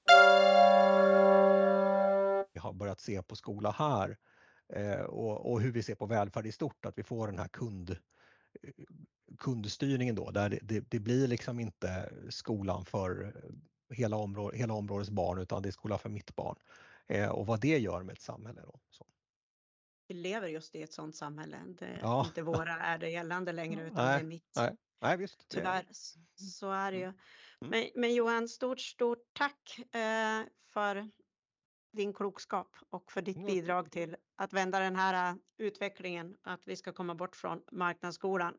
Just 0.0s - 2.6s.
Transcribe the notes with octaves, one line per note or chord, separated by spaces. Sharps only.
G3 C#5 F5 F6